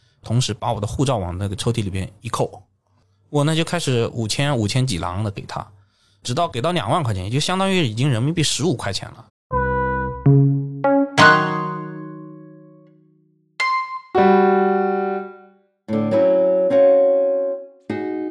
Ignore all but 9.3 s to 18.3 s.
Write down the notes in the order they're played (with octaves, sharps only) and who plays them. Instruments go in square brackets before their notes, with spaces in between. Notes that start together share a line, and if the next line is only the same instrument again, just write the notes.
[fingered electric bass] C2 [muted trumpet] B4
[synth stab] C#3
C#4
[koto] D#3 F#3 D#4 [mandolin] C#5 C6 F#6
[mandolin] C6
[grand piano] G3 F#4
[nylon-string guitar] A2 D3
F#3 C4 C#4 E4
C4 C#4 F#4 F5
D#4 F#4 G#4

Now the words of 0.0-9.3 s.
同时把我的护照往那个抽屉里边一扣，我呢就开始五千五千几郎的给他，直到给到两万块钱，也就相当于已经人民币十五块钱了。